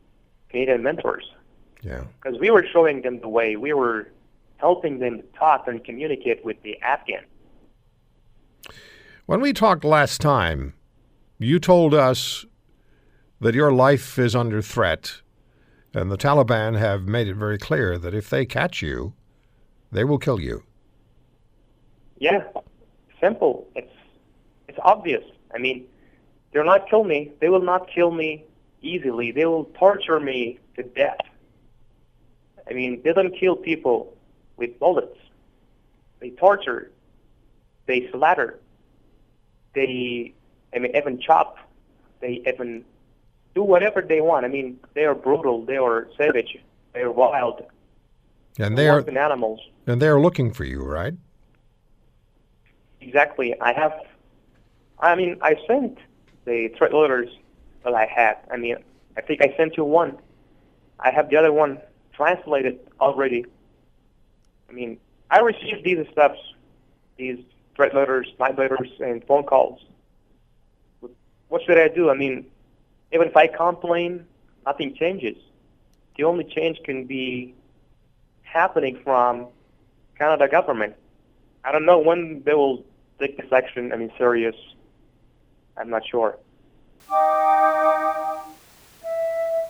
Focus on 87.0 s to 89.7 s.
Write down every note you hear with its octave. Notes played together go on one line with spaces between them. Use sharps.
D#4 G5 D6
E5